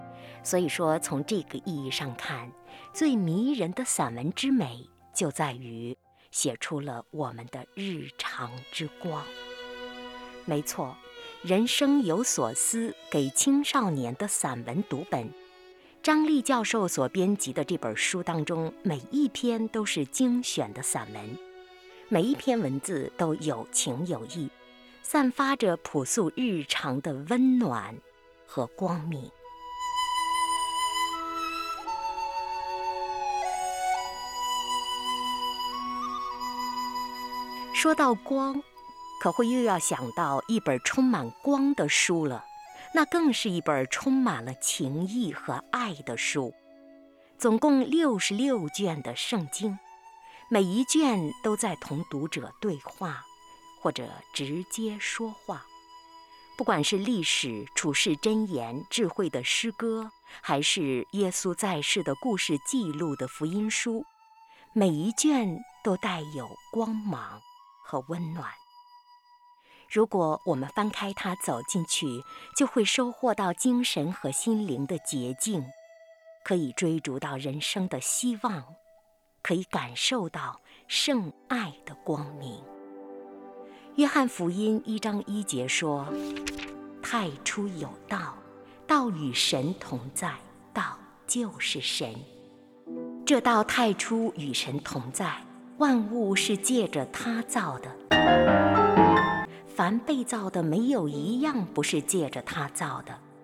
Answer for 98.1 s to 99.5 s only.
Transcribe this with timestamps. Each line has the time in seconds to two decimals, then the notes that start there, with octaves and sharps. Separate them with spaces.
98.11 E2 D#4 A6 A#6 F7
98.26 D#2 F4 C5 F5 G#6
98.47 G2 G3 D#4
98.75 G4 G#4 A5 E6
98.96 F#2 E3 A3
99.12 C6 A6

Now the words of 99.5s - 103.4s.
凡被造的没有一样不是借着他造的。